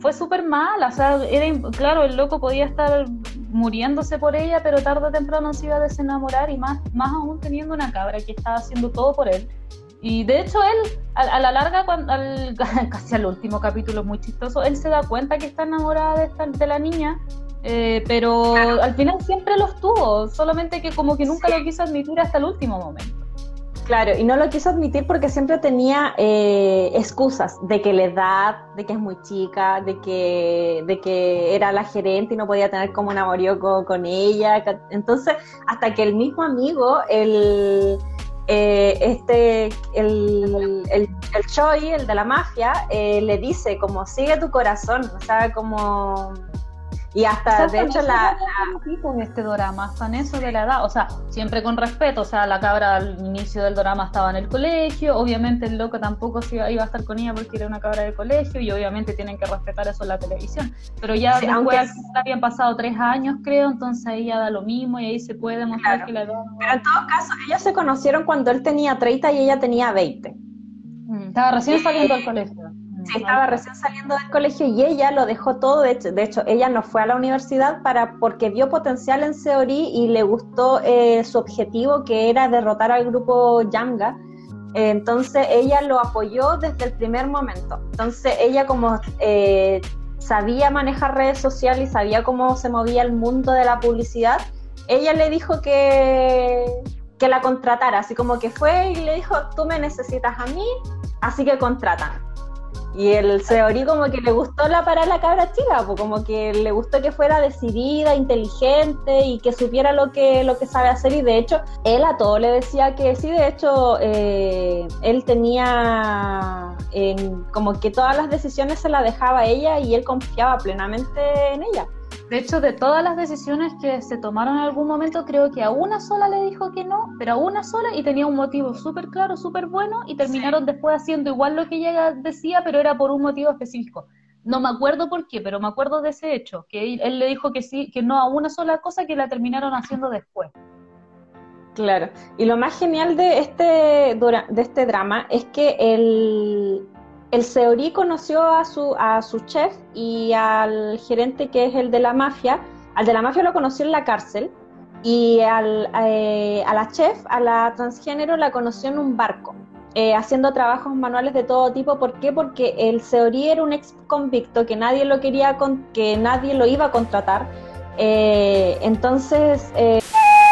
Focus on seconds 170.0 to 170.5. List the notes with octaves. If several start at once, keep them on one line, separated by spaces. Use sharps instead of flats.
A5
G#5